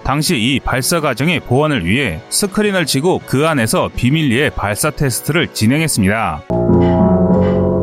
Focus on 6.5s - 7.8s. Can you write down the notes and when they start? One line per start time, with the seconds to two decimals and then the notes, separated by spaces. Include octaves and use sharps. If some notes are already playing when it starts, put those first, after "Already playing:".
Already playing: A#1
6.69 F2
6.99 F#3
7.29 F#1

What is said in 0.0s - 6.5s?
당시 이 발사 과정의 보안을 위해 스크린을 치고 그 안에서 비밀리에 발사 테스트를 진행했습니다.